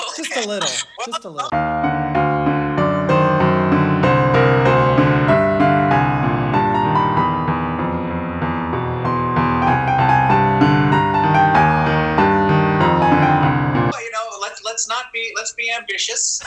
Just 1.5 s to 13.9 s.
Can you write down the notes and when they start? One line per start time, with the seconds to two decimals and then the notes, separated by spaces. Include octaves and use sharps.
1.52 D#2 F5
1.84 D3 F#5
2.15 D2 F5
2.46 D3
2.78 F#2 D5
3.09 D#3 C5
3.40 F#2
3.72 D3
4.03 C2 C5
4.34 C2 A#4
4.65 D2 C5
4.98 D3
5.28 G2 E5
5.60 D3 F5
5.91 C2 G#5
6.23 A#2
6.53 G2 A5
6.74 A#5
6.85 D#3
6.95 B5
7.17 E2 B5
7.47 E2
7.79 F2
8.10 F2
8.42 E2
8.73 B2
9.04 E2 C6
9.36 E2
9.62 G5
9.67 C2 G#5
9.88 G5
9.98 C2 A5
10.09 G#5
10.30 G2 A5
10.61 D3
10.92 G2 A#5
11.14 A5
11.24 D#3
11.35 G5
11.55 D#2 G#5
11.86 D#3
12.18 G2 A5
12.49 D#3
12.81 F2 A#5
13.02 G#5
13.12 D3
13.22 G5
13.43 C2
13.75 A#2